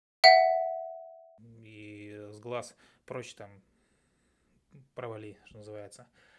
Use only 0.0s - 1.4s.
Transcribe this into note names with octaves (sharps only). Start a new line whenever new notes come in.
E5 F#5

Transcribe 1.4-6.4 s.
и с глаз прочь там провали, что называется.